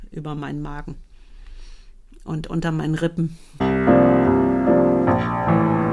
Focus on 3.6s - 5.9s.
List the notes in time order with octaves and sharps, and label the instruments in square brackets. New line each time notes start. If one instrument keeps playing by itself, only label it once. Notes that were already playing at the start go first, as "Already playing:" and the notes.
Already playing: [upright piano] C2
C3 F3 A#3 D4
C2
C3 F3 A#3 D4
A#1
A2 E3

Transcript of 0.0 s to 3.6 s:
über meinen Magen und unter meinen Rippen.